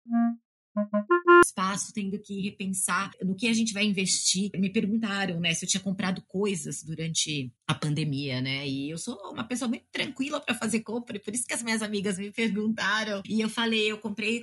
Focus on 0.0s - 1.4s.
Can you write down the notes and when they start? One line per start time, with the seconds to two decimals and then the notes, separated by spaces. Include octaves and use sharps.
0.08 A#3
0.76 G#3
0.93 G#3
1.10 F4
1.28 F4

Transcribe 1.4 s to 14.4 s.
espaço, tendo que repensar no que a gente vai investir. Me perguntaram, né, se eu tinha comprado coisas durante a pandemia, né? E eu sou uma pessoa muito tranquila para fazer compra, por isso que as minhas amigas me perguntaram. E eu falei, eu comprei